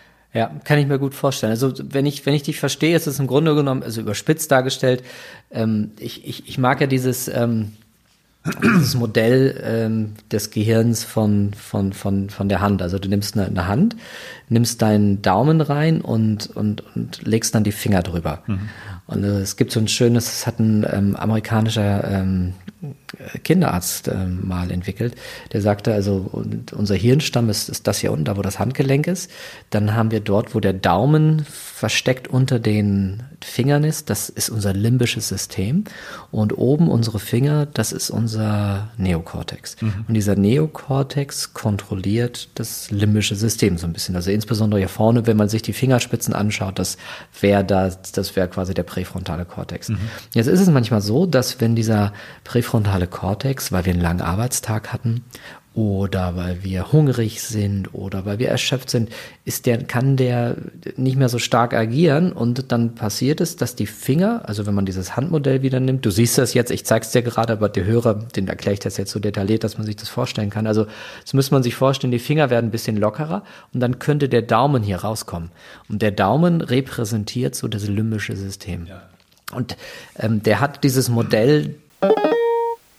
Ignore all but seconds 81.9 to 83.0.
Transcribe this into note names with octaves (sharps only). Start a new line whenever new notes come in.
G3
A4
G#4
D#4
A#4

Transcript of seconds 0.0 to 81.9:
Ja, kann ich mir gut vorstellen. Also wenn ich, wenn ich dich verstehe, ist es im Grunde genommen, also überspitzt dargestellt, ähm, ich, ich, ich mag ja dieses, ähm, dieses Modell ähm, des Gehirns von, von, von, von der Hand. Also du nimmst eine, eine Hand, nimmst deinen Daumen rein und, und, und legst dann die Finger drüber. Mhm. Und äh, es gibt so ein schönes, es hat ein ähm, amerikanischer ähm, Kinderarzt äh, mal entwickelt, der sagte, also unser Hirnstamm ist, ist das hier unten, da wo das Handgelenk ist. Dann haben wir dort, wo der Daumen versteckt unter den Fingern ist, das ist unser limbisches System. Und oben unsere Finger, das ist unser Neokortex. Mhm. Und dieser Neokortex kontrolliert das limbische System so ein bisschen. Also insbesondere hier vorne, wenn man sich die Fingerspitzen anschaut, das wäre das, das wäre quasi der präfrontale Kortex. Mhm. Jetzt ist es manchmal so, dass wenn dieser präfrontale Kortex, weil wir einen langen Arbeitstag hatten oder weil wir hungrig sind oder weil wir erschöpft sind, ist der, kann der nicht mehr so stark agieren und dann passiert es, dass die Finger, also wenn man dieses Handmodell wieder nimmt, du siehst das jetzt, ich zeig's dir gerade, aber die Hörer, den erkläre ich das jetzt so detailliert, dass man sich das vorstellen kann. Also das muss man sich vorstellen, die Finger werden ein bisschen lockerer und dann könnte der Daumen hier rauskommen. Und der Daumen repräsentiert so das limbische System. Ja. Und ähm, der hat dieses Modell